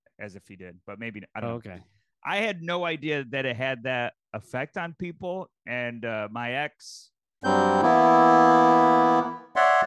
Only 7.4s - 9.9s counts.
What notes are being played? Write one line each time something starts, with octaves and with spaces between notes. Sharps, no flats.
G2 F#3 G3 C4 G6
E3 A#3 B3 E4
C#5 D5 E5 F#5 C6